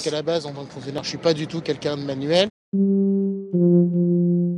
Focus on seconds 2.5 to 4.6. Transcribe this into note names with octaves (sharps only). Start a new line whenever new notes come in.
G3
F3
F3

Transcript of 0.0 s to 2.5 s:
Parce qu'à la base, en tant que fonctionnaire, je suis pas du tout quelqu'un de manuel.